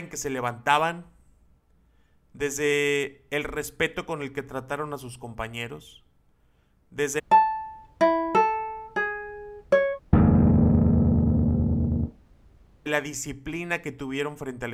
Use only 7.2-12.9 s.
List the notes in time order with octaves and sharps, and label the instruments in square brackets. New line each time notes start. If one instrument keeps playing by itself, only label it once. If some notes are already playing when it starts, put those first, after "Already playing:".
[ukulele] A5
E4
A4
G#4
C#5
[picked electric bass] F1 D#2 G#2